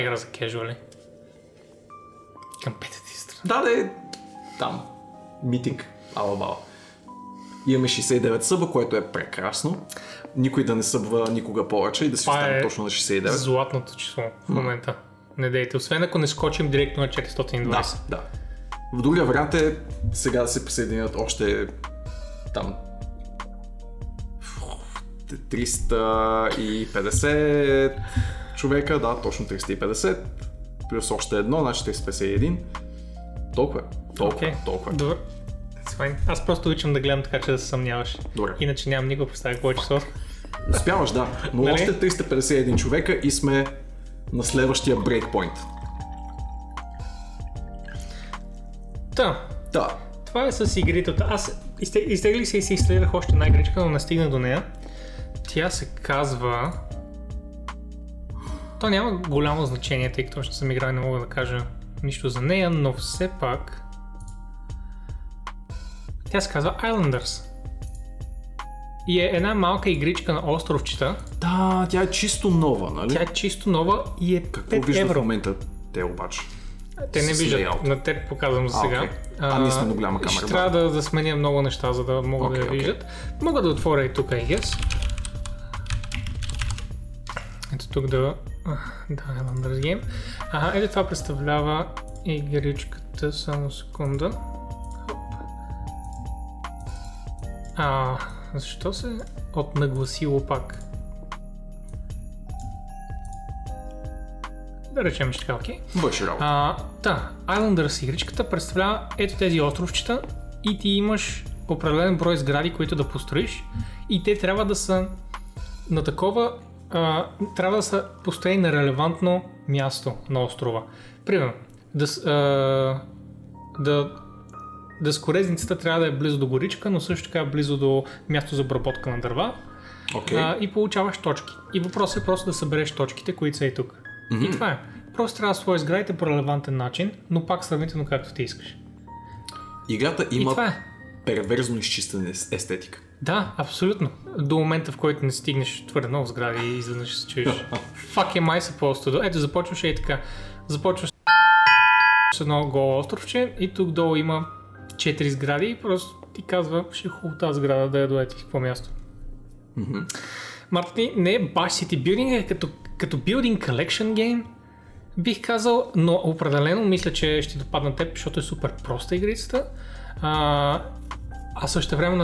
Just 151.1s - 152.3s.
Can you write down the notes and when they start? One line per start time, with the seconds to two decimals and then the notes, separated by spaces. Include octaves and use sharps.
151.27 A5 F6 G6 A6 G7
151.66 B5 G#6 B6 D#7 F#7
152.00 G#6